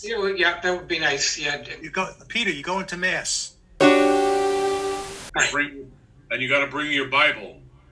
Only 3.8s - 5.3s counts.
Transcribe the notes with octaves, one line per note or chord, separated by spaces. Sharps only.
D4 F#4 G4 C#5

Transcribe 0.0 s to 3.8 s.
yeah, well, yeah, that would be nice. Yeah. You go, Peter. You go into mass.